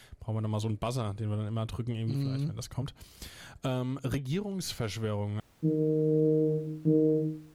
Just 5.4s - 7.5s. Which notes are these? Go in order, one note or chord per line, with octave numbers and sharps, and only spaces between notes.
D#3
D#3